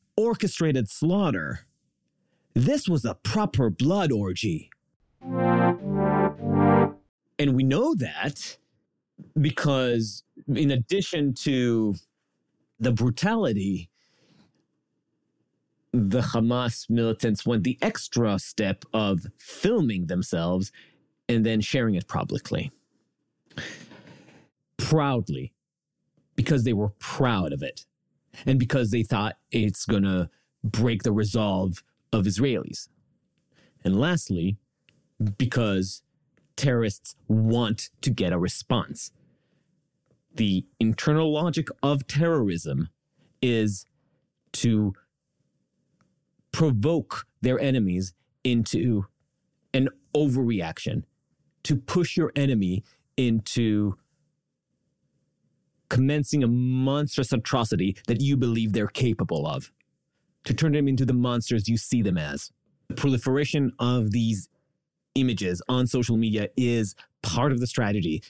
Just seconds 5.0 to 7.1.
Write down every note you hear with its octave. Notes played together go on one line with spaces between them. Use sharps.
A#2 F3 C4
D2 D3 G3
G2 D3 G3 A#3